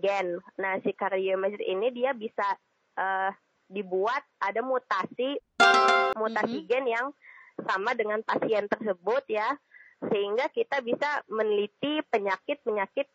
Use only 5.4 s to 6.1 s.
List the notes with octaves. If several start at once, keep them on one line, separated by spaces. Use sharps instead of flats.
G4 C5 F5
E5
F5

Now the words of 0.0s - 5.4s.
gen. Nah si cardiomyocyte ini dia bisa uh, dibuat ada mutasi